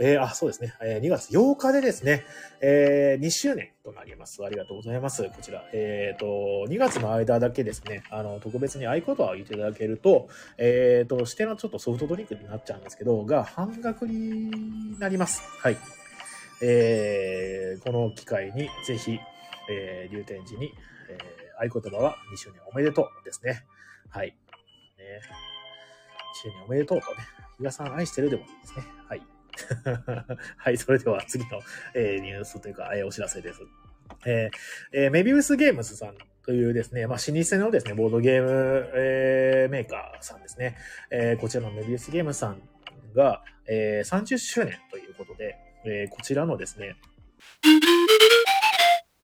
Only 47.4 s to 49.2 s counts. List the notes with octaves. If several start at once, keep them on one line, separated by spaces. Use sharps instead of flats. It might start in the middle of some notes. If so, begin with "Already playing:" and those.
D#4
D#4
F4
A4
A4
A#4
G5
A5
G5
F5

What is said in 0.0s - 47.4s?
えー、あ、そうですね。えー、2月8日でですね、えー、2周年となります。ありがとうございます。こちら。えーと、2月の間だけですね、あの、特別に合言葉を言っていただけると、えーと、指定のちょっとソフトドリンクになっちゃうんですけど、が半額になります。はい。えー、この機会にぜひ、えー、竜天寺に、えー、合言葉は2周年おめでとうですね。はい。ね周年おめでとうとね、比嘉さん愛してるでもいいですね。はい。はい、それでは次の、えー、ニュースというか、えー、お知らせです。えーえー、メビウスゲームズさんというですね、まあ、老舗のですね、ボードゲーム、えー、メーカーさんですね。えー、こちらのメビウスゲームズさん が、えー、30周年ということで、えー、こちらのですね、